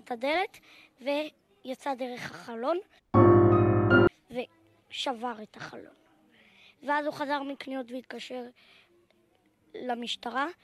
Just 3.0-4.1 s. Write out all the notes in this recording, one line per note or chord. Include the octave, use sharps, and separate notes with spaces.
A#1 G#2 G3 C4 F4 C#6
D#6
G3 C4 F4 F6